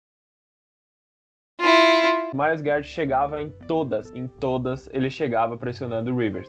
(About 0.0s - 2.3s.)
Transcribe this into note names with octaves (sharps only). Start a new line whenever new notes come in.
E4 F4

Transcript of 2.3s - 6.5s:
Miles Garrett chegava em todas, em todas, ele chegava pressionando o Rivers.